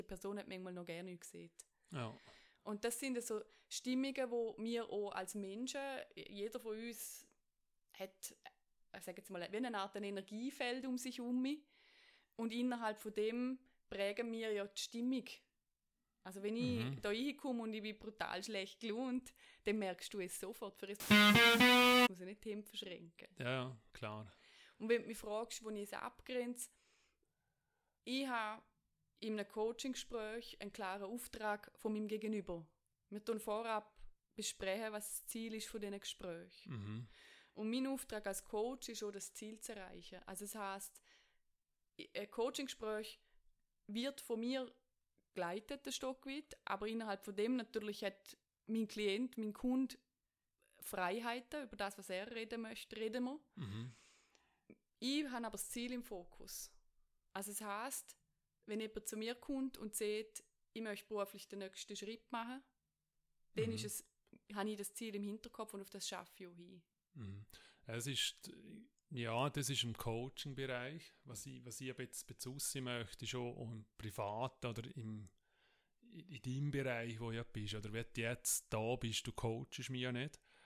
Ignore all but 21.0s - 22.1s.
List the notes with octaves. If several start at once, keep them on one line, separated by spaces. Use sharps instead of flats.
G#3
A#3
B3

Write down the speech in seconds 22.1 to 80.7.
muss ich nicht die Hände verschränken. ja, ja, klar. Und wenn du mich fragst, wo ich es abgrenze, ich habe in einem Coaching-Gespräch einen klaren Auftrag von meinem Gegenüber. Wir tun vorab besprechen, was das Ziel ist von diesen Gesprächen. Mhm. Und mein Auftrag als Coach ist auch, das Ziel zu erreichen. Also das heißt, ein Coaching-Gespräch wird von mir geleitet, ein Stück weit, aber innerhalb von dem natürlich hat mein Klient, mein Kunde Freiheiten über das, was er reden möchte, reden wir. Mhm. Ich habe aber das Ziel im Fokus. Also es heißt, wenn jemand zu mir kommt und sieht, ich möchte beruflich den nächsten Schritt machen, dann Mhm. ist es, habe ich das Ziel im Hinterkopf und auf das schaffe ich auch hin. Mhm. Es ist, ja, das ist im Coaching-Bereich. Was ich, was ich jetzt bezussi möchte, auch im Privat oder im, in in deinem Bereich, wo du ja bist. Oder wenn du jetzt da bist, du coachst mich ja nicht,